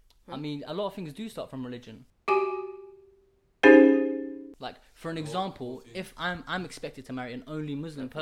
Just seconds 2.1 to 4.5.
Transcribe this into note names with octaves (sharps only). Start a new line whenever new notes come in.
F#4 G4 G#5
C#4 D#4 G4 G#4 C5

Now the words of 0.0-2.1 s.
I mean, a lot of things do start from religion.